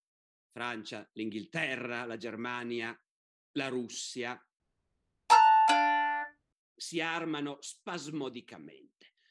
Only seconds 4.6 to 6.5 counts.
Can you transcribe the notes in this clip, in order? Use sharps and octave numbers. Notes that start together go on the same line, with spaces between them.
A5 A#5 E6 F#6
D4 F5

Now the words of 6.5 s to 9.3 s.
si armano spasmodicamente.